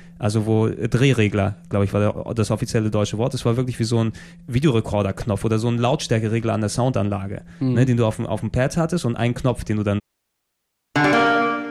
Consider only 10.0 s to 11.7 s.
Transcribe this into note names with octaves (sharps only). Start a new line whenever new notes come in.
D3
G3
A#3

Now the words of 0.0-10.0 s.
Also wo äh, Drehregler, glaube ich, war der, das offizielle deutsche Wort. Es war wirklich wie so ein Videorekorder-Knopf oder so ein Lautstärkeregler an der Soundanlage, Mhm. ne, den du auf dem, auf dem Pad hattest und einen Knopf, den du dann